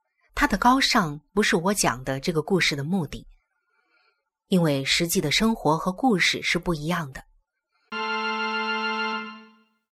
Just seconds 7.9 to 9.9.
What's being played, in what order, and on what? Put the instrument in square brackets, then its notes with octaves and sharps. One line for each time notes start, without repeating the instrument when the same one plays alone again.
[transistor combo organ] A3 C6 F6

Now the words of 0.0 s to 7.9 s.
她的高尚不是我讲的这个故事的目的，因为实际的生活和故事是不一样的。